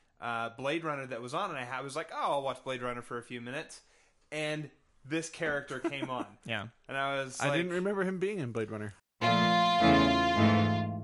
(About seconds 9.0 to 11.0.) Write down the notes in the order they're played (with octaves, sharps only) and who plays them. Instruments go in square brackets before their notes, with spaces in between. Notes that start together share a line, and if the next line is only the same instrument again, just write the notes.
[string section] A#2 F3 A3 F4
E2 C#3 E3 A3
G#2 E3 A3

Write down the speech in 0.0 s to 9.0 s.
uh, Blade Runner that was on, and I ha- was like, oh, I'll watch Blade Runner for a few minutes, and this character came on. Yeah. and I was I like, didn't remember him being in Blade Runner.